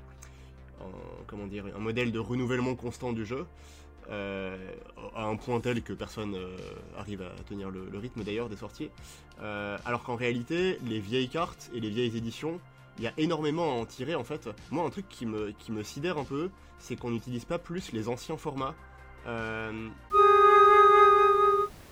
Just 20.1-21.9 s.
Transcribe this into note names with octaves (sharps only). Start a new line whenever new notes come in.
G4 G#4 D#6